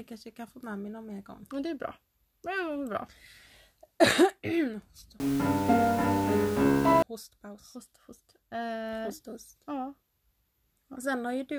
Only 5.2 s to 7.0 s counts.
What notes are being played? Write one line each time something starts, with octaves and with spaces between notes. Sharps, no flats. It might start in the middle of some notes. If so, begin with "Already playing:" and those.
Already playing: C#3
G2
A#3 F5
G2
G#3
C#2
E4 B5